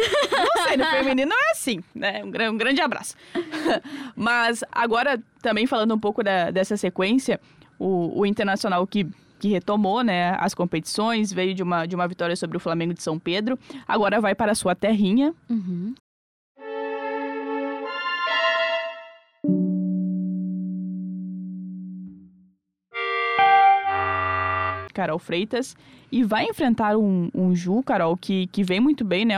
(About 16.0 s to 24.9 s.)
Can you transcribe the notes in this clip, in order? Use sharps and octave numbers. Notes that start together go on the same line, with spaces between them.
C#4 A4
C#4 A4
C6 F6 A6
E5 A#5
F#3 D4
G4 A#4 F5
G5
F#2 G4